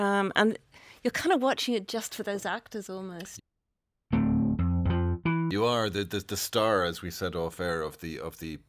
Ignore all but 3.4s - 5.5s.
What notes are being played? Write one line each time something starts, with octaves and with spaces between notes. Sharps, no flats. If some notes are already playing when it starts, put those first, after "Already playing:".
D1 A3 C4
F2
F2 F3
E3